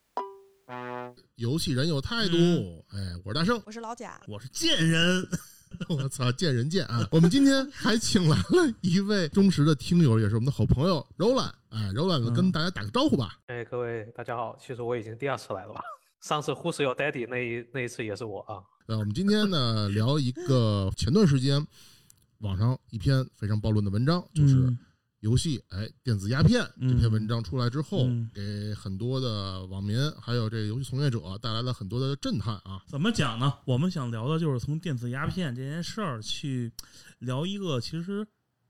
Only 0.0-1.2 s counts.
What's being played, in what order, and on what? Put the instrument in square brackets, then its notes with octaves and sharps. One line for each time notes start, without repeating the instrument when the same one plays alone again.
[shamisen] G4 B5
[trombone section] B2